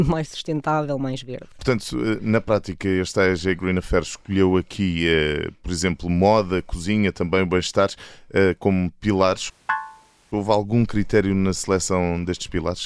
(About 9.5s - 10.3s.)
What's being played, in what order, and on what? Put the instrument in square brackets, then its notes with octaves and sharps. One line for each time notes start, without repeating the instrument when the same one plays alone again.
[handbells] A5 C6 C#6 F#6 G#6 A6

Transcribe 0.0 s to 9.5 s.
mais sustentável, mais verde. Portanto, na prática, esta AEG Green Affair escolheu aqui, por exemplo, moda, cozinha, também o bem-estar como pilares.